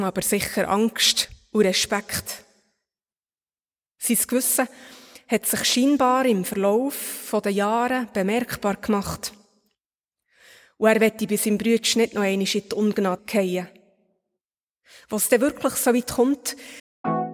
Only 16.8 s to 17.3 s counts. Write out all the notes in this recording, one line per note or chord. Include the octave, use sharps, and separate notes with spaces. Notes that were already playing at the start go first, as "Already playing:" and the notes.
E3 A3 C4 F#4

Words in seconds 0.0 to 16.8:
aber sicher Angst und Respekt. Sein Gewissen hat sich scheinbar im Verlauf der Jahre bemerkbar gemacht. Und er wette bei seinem Brütsch nicht noch einmal in die Ungnade fallen. Was dann wirklich so weit kommt,